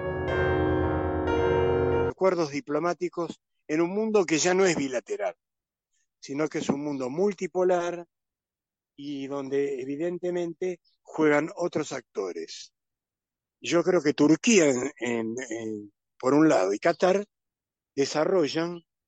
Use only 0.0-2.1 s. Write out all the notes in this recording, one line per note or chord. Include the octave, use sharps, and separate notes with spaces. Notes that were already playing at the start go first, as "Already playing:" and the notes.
Already playing: F1 D#2 D#3 F#3 C#5
F1 D#2 D#3 F#3 C5
F1 D#2 D#3 F#3
A#4
F1 D#2 D#3 F#3 C5
F#3 A#4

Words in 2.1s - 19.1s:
acuerdos diplomáticos en un mundo que ya no es bilateral, sino que es un mundo multipolar y donde evidentemente juegan otros actores. Yo creo que Turquía, por un lado, y Qatar desarrollan